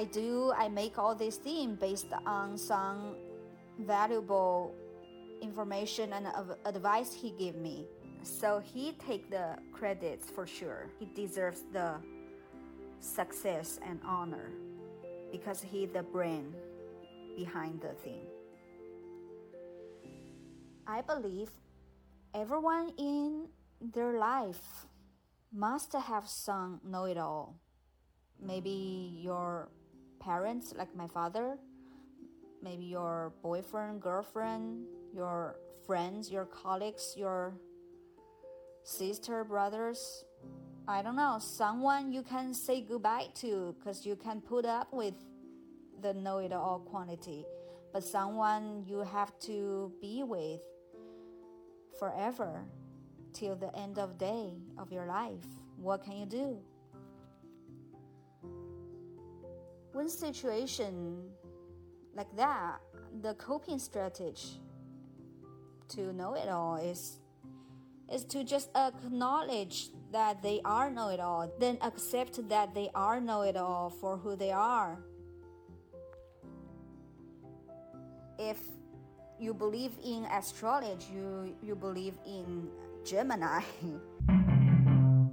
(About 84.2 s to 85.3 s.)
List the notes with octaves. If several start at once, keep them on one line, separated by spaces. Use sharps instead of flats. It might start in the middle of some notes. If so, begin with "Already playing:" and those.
Already playing: C2
F#3 G#3
C3 F3 G3
G3
E3 F#3
C3 F3 G3